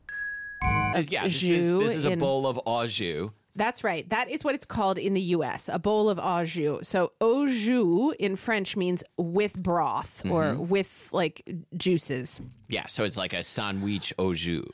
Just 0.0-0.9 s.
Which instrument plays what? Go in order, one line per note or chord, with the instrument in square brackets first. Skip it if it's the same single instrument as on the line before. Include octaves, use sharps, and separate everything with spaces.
[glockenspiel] G#6
[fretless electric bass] B1 G#2 D#3 [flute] F#5 [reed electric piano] C6 [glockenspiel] C#7 D7